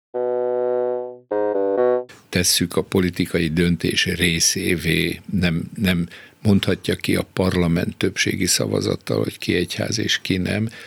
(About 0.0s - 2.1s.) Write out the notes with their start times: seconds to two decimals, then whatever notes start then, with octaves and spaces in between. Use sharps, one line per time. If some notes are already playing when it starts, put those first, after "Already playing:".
0.14 B2
1.31 G#2
1.54 G2
1.77 B2